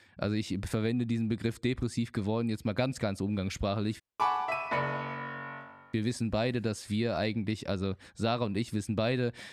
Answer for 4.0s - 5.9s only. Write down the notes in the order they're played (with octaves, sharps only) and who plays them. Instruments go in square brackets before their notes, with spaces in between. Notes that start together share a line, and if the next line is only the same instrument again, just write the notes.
[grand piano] F#5 G#5 A5 B5 C#6 D6
E5 D#7
F#1 D5 B5 C#7